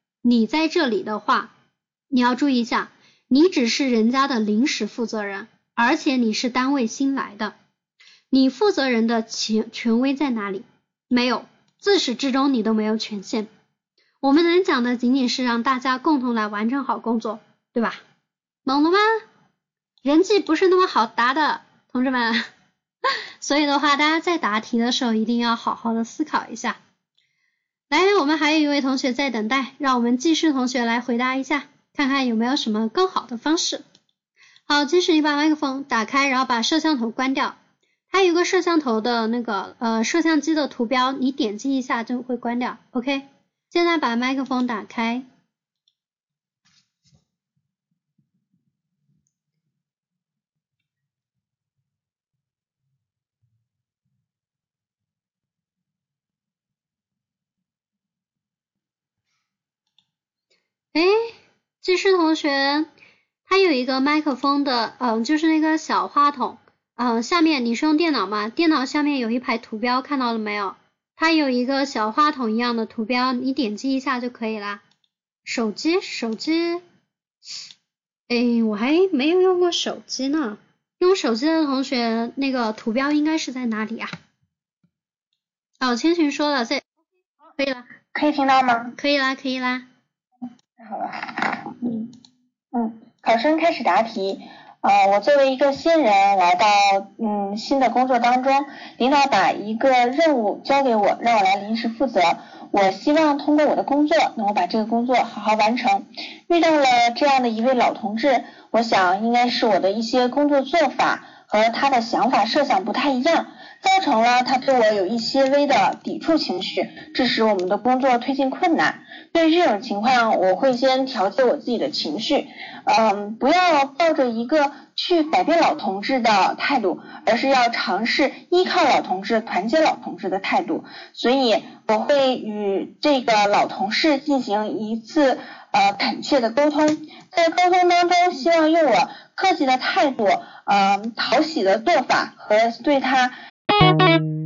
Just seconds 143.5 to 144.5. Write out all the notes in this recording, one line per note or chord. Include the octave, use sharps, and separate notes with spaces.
G#4
D#3 F#4
F#4
E4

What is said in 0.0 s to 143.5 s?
你在这里的话，你要注意一下，你只是人家的临时负责人，而且你是单位新来的，你负责人的权权威在哪里？没有，自始至终你都没有权限。我们能讲的仅仅是让大家共同来完成好工作，对吧？懂了吗？人际不是那么好答的，同志们。所以的话，大家在答题的时候一定要好好的思考一下。来，我们还有一位同学在等待，让我们继续同学来回答一下，看看有没有什么更好的方式。好，即使你把麦克风打开，然后把摄像头关掉，它有个摄像头的那个呃摄像机的图标，你点击一下就会关掉。OK，现在把麦克风打开。哎，技师同学，他有一个麦克风的，嗯，就是那个小话筒，嗯，下面你是用电脑吗？电脑下面有一排图标，看到了没有？它有一个小话筒一样的图标，你点击一下就可以啦。手机，手机，哎，我还没有用过手机呢。用手机的同学，那个图标应该是在哪里啊？哦，千寻说了，在，可以了，可以听到吗？可以啦，可以啦。好了，嗯嗯，考生开始答题。呃，我作为一个新人来到嗯新的工作当中，领导把一个任务交给我，让我来临时负责。我希望通过我的工作，能够把这个工作好好完成。遇到了这样的一位老同志，我想应该是我的一些工作做法和他的想法设想不太一样。造成了他对我有一些微的抵触情绪，致使我们的工作推进困难。对这种情况，我会先调节我自己的情绪，嗯，不要抱着一个去改变老同志的态度，而是要尝试依靠老同志、团结老同志的态度。所以我会与这个老同事进行一次呃恳切的沟通，在沟通当中，希望用我客气的态度，嗯，讨喜的做法和对他。